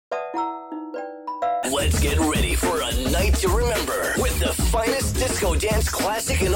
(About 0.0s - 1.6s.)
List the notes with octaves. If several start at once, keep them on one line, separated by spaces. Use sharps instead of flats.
B4 D5 E5 F#5 A5 D#6
E4 F#5 A#5 E6
D#4
B4 D5 G5
B5
B4 D5 E5 F5 E6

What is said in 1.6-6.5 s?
Let's get ready for a night to remember with the finest disco dance classic and